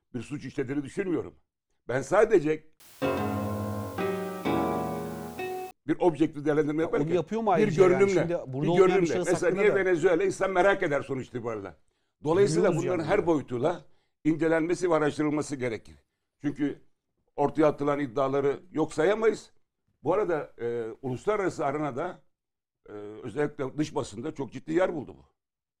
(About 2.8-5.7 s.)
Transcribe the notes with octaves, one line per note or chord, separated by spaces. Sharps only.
F#1 C#3 C#4 F#4 C5
G#2
F#3 D#4 G4
E2 A#2 G#3 C#4 E4
F#4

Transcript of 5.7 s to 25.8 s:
bir objektif değerlendirme yaparken onu yapıyor mu bir ayrıca yani? görünümle, Şimdi burada bir olmayan bir görünümle. Mesela hakkında niye da- Venezuela insan merak eder sonuç itibariyle. Dolayısıyla Biliyoruz bunların yani. her boyutuyla incelenmesi ve araştırılması gerekir. Çünkü ortaya atılan iddiaları yok sayamayız. Bu arada e, uluslararası arenada e, özellikle dış basında çok ciddi yer buldu bu.